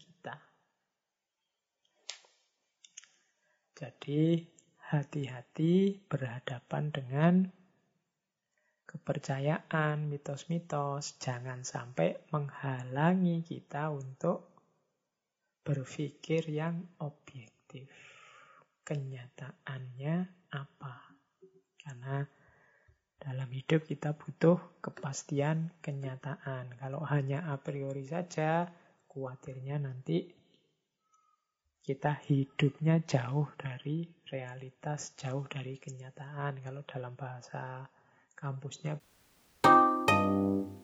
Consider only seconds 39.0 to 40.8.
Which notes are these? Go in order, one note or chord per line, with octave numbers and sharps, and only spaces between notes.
C4 D#4 F4 G5 D6
G2 D#5 F5 A5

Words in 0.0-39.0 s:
kita. Jadi hati-hati berhadapan dengan kepercayaan, mitos-mitos. Jangan sampai menghalangi kita untuk berpikir yang objektif. Kenyataannya apa? Karena dalam hidup kita butuh kepastian kenyataan. Kalau hanya a priori saja, khawatirnya nanti kita hidupnya jauh dari realitas, jauh dari kenyataan. Kalau dalam bahasa kampusnya